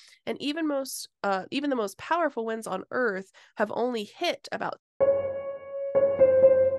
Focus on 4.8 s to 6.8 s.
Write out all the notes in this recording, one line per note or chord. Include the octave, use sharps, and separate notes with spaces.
C#5
C#5
C5
C5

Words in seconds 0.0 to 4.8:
And even most, uh, even the most powerful winds on Earth have only hit about